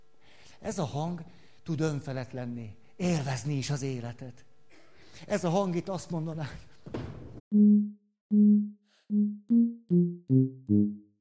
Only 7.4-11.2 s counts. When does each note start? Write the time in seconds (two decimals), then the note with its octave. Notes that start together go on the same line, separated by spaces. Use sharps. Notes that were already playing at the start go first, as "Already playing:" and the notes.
7.53 G#3
8.32 G#3
9.11 G#3
9.50 A#3
9.90 F3
10.30 C3
10.69 G#2